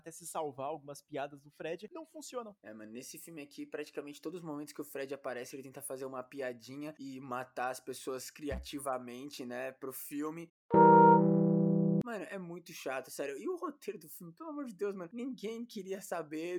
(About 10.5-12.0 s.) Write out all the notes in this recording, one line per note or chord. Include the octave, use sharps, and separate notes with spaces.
E3 G3 A#4